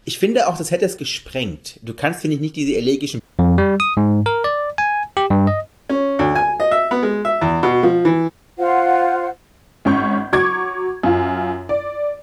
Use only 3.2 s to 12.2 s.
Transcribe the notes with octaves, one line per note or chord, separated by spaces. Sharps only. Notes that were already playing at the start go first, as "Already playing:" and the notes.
F2
G3
D#6
G#2
A#4
D5
G#5
G4
G2
D#5
C#4
D2
G#5
D#5
E5
B3
G#3
E5
E2
B2
F3
E3
F4 C5 F#5
G#1 C#4 C#6 G6
F#3 C#6 D6 G#6
F#2 F4
D5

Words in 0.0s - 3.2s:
Ich finde auch, das hätte es gesprengt. Du kannst, finde ich, nicht diese elegischen